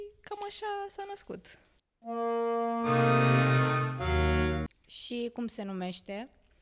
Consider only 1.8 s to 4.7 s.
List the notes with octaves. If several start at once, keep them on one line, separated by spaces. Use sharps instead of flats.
A#3
C3 D#3 A3 D#6
D#2 F#3 F5